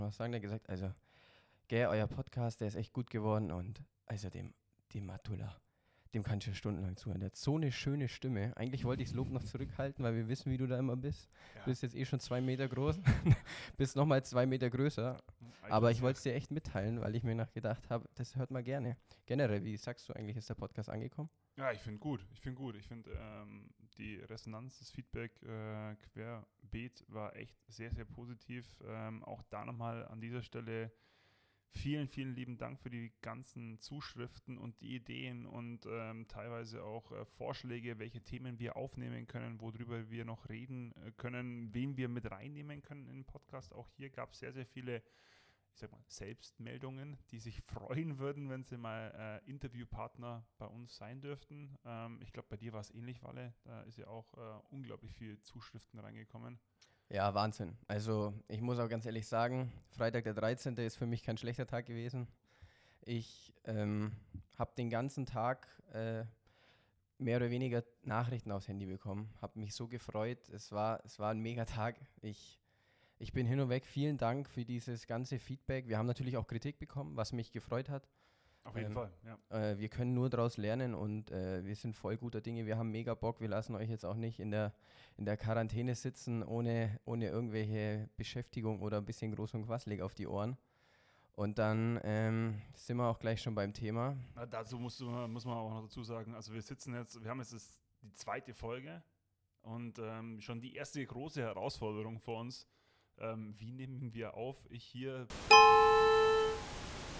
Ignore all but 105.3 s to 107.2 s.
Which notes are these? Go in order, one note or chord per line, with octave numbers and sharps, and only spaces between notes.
A4 G#5 C6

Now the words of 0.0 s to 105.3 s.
noch sagen. Der hat gesagt, also, gell, euer Podcast, der ist echt gut geworden und also dem, dem Matula, dem kann ich ja stundenlang zuhören. Der hat so eine schöne Stimme. Eigentlich wollte ich das Lob noch zurückhalten, weil wir wissen, wie du da immer bist. Ja. Du bist jetzt eh schon zwei Meter groß, bist nochmal zwei Meter größer. Aber ich wollte es dir echt mitteilen, weil ich mir nachgedacht habe, das hört man gerne. Generell, wie sagst du eigentlich, ist der Podcast angekommen? Ja, ich finde gut. Ich finde gut. Ich finde ähm, die Resonanz, das Feedback äh, querbeet war echt sehr, sehr positiv. Ähm, auch da nochmal an dieser Stelle Vielen, vielen lieben Dank für die ganzen Zuschriften und die Ideen und ähm, teilweise auch äh, Vorschläge, welche Themen wir aufnehmen können, worüber wir noch reden äh, können, wen wir mit reinnehmen können in den Podcast. Auch hier gab es sehr, sehr viele, ich sag mal, Selbstmeldungen, die sich freuen würden, wenn sie mal äh, Interviewpartner bei uns sein dürften. Ähm, ich glaube, bei dir war es ähnlich, Walle. Da ist ja auch äh, unglaublich viel Zuschriften reingekommen. Ja, Wahnsinn. Also ich muss auch ganz ehrlich sagen, Freitag der 13. ist für mich kein schlechter Tag gewesen. Ich ähm, habe den ganzen Tag äh, mehr oder weniger Nachrichten aufs Handy bekommen, habe mich so gefreut. Es war, es war ein mega Tag. Ich, ich bin hin und weg. Vielen Dank für dieses ganze Feedback. Wir haben natürlich auch Kritik bekommen, was mich gefreut hat. Auf jeden ähm, Fall, ja. Äh, wir können nur daraus lernen und äh, wir sind voll guter Dinge. Wir haben mega Bock. Wir lassen euch jetzt auch nicht in der, in der Quarantäne sitzen, ohne, ohne irgendwelche Beschäftigung oder ein bisschen groß und quasselig auf die Ohren. Und dann ähm, sind wir auch gleich schon beim Thema. Na, dazu musst du, muss man auch noch dazu sagen, also wir sitzen jetzt, wir haben jetzt das, die zweite Folge und ähm, schon die erste große Herausforderung vor uns ähm, wie nehmen wir auf? Ich hier